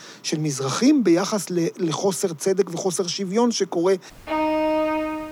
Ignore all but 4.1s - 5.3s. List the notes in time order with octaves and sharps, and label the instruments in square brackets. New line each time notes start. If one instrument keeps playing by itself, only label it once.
[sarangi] D#4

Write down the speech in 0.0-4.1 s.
של מזרחים ביחס לחוסר צדק וחוסר שוויון שקורה